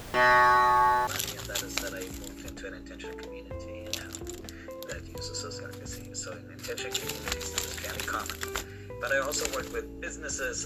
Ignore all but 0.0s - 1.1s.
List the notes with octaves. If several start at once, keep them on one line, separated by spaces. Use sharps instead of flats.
B2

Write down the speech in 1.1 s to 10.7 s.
Lani, and that is that I moved into an intentional community now that uses sociocracy. So in intentional communities, that is fairly common. But I also work with businesses,